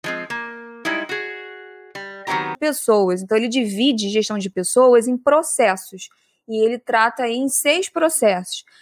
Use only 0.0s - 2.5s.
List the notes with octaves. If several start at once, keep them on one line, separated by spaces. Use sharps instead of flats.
F3 G#3 C4
A#3
G3 G#3 D#4 E4
F#4 G#4
G3
D#3 F#3 B3 C4 G4 A#5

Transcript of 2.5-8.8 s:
pessoas. Então, ele divide gestão de pessoas em processos. E ele trata aí em seis processos,